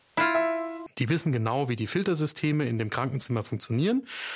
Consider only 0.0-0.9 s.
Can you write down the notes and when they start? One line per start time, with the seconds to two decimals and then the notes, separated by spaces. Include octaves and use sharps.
0.17 E4 F4
0.35 E5